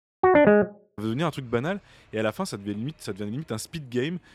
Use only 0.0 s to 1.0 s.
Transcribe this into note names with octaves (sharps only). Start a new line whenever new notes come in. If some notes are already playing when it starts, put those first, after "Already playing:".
F#4
D4
G#3